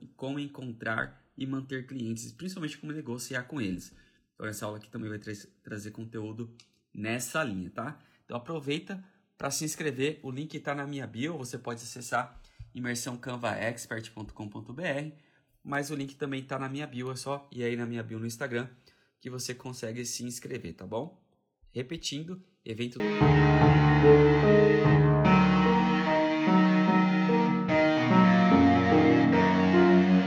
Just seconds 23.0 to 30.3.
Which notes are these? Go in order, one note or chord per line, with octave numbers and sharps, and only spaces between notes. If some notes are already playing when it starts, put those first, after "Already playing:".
Already playing: D#3 G#3
D2
D2
D3
G#3
D2
D#3 F#3
A#3
D#4
F#3
F#3
A#3
D#3 D#4
B2
F#3
A#2
F#2
D#3
F#2 A#3
F4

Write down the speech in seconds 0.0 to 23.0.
e como encontrar e manter clientes, principalmente como negociar com eles. Então essa aula aqui também vai tra trazer conteúdo nessa linha, tá? Então aproveita para se inscrever, o link está na minha bio, você pode acessar imersãocanvaexpert.com.br, mas o link também está na minha bio, é só ir aí na minha bio no Instagram que você consegue se inscrever, tá bom? Repetindo, evento